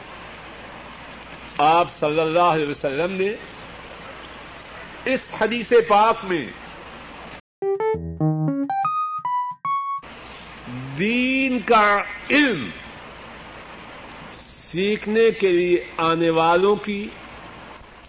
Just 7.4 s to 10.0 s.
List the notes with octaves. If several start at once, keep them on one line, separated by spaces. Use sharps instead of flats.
G4
A4
E2
D#3
C#4
G5
D#6
B5
C#6